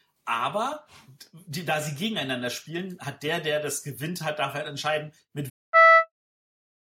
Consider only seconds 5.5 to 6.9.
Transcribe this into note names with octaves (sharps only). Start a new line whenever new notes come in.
E5